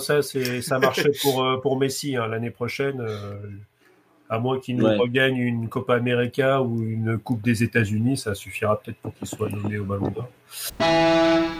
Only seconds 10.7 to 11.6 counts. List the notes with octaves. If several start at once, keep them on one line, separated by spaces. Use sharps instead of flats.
E4 G#5